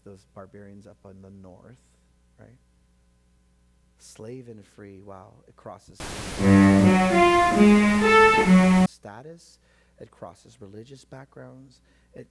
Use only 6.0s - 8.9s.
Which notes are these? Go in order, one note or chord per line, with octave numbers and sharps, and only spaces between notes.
G2
F#3
F4
G#3
A4
F#3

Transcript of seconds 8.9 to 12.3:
status, it crosses religious backgrounds, it